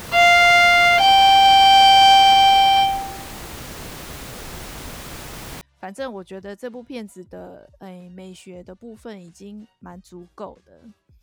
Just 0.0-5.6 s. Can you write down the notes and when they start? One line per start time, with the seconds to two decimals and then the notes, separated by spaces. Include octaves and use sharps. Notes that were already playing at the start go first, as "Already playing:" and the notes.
0.14 F5
1.00 G5